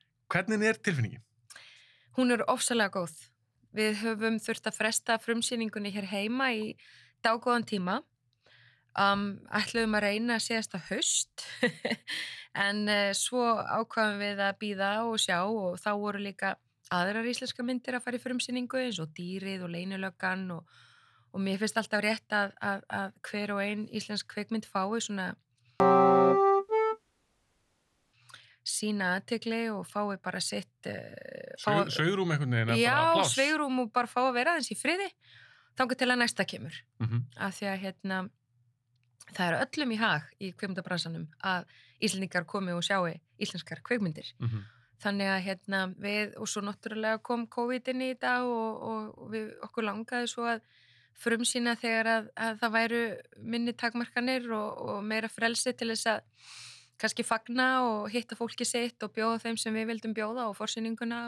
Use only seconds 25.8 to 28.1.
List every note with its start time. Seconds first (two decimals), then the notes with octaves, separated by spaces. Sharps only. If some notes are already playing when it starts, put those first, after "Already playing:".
Already playing: C3 F#3 C4 G4
26.71 A4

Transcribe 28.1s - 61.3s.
sína aðtegli og fái bara sitt uh, fái- Sögrum einhvern veginn, Já, sveigrum og bara fá að vera aðeins í friði þangar til að næsta kemur Mhm. af því að hérna það er öllum í hag í kveikmyndabransanum að Íslendingar komi og sjáu íslenskar kveikmyndir Mhm. þannig að hérna við og svo náttúrulega kom COVID inn í þetta og, og, við okkur langaði svo að frumsýna þegar að, að það væru minni takmarkanir og, og meira frelsi til þess að kannski fagna og hitta fólki sitt og bjóða þeim sem við vildum bjóða og forsýninguna